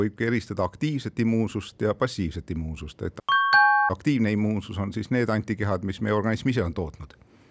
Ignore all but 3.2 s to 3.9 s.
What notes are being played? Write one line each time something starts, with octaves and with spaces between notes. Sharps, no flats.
C#6 G6
G#5 G6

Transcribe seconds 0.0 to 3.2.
võibki eristada aktiivset immuunsust ja passiivset immuunsust, et